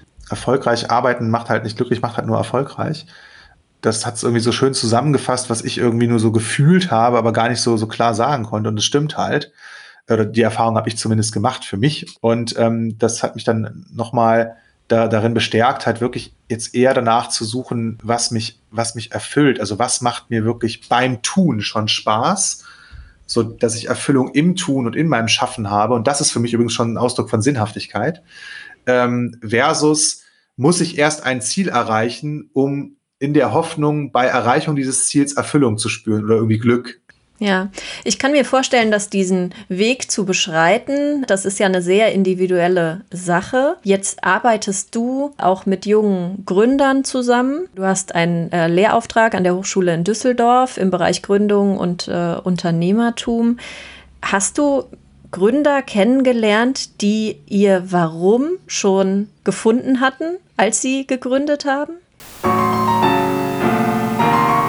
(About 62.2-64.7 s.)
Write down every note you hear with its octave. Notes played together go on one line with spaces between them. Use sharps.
A1 A2 F#3 C#6
C6
C6
A#5
C#2 C#3 F#3 A5
C2 A#2 F3 A3
F1 D#2 D#3 A#3 A#5
C6
C#6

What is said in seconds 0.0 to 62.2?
Erfolgreich arbeiten macht halt nicht glücklich, macht halt nur erfolgreich. Das hat es irgendwie so schön zusammengefasst, was ich irgendwie nur so gefühlt habe, aber gar nicht so, so klar sagen konnte. Und es stimmt halt oder die Erfahrung habe ich zumindest gemacht für mich. Und ähm, das hat mich dann nochmal da, darin bestärkt, halt wirklich jetzt eher danach zu suchen, was mich, was mich erfüllt. Also was macht mir wirklich beim Tun schon Spaß, so dass ich Erfüllung im Tun und in meinem Schaffen habe. Und das ist für mich übrigens schon ein Ausdruck von Sinnhaftigkeit. Ähm, versus muss ich erst ein Ziel erreichen, um in der Hoffnung, bei Erreichung dieses Ziels Erfüllung zu spüren oder irgendwie Glück. Ja, ich kann mir vorstellen, dass diesen Weg zu beschreiten, das ist ja eine sehr individuelle Sache. Jetzt arbeitest du auch mit jungen Gründern zusammen. Du hast einen äh, Lehrauftrag an der Hochschule in Düsseldorf im Bereich Gründung und äh, Unternehmertum. Hast du Gründer kennengelernt, die ihr Warum schon gefunden hatten, als sie gegründet haben?